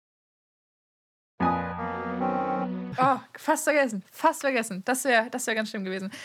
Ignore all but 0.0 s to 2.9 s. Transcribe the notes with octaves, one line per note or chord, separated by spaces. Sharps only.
F2 A#2 B4 G#5 D#6
F#3 A#3 B3
D#3 C4 C#4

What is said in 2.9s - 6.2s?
Oh, fast vergessen. Fast vergessen. Das wäre das wär ganz schlimm gewesen.